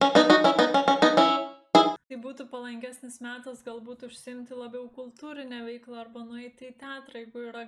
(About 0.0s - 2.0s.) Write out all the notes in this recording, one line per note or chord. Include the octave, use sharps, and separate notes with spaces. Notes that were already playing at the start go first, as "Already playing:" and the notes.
C#4
B3 D#4
D#4 F#4
C#4 E4
B3 D#4
C#4
C#4
B3 D#4
C#4 E4
E4 G#4